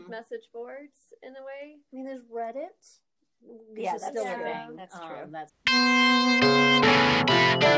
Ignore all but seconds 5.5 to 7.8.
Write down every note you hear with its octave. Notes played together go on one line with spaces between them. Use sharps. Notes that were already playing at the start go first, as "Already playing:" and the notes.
B3 C5
C#3 C5
D2 E3 C#4 A4
C3 F3 A3 B5
D3 D4 E4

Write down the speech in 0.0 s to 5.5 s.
Mhm. message boards in a way. I mean, there's Reddit. Which Yeah, is that's still true. a thing. That's um, true. That